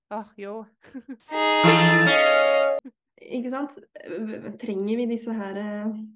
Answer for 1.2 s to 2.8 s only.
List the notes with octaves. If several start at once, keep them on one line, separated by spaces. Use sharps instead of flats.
D#4 G#4
E3 A4
C#4 D#5 F5